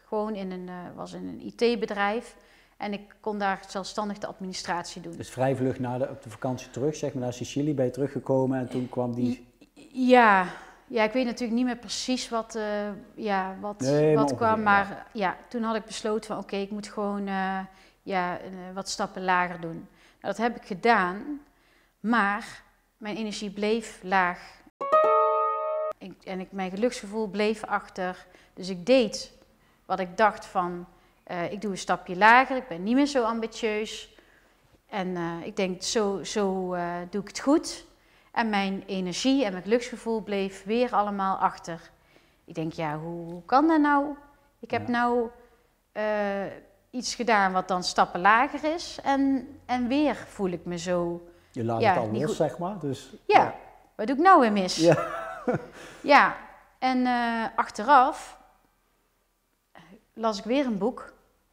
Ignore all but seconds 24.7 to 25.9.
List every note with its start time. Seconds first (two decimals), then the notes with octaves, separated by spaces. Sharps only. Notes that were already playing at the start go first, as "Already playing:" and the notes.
24.81 C#5
24.92 D#5
25.04 A4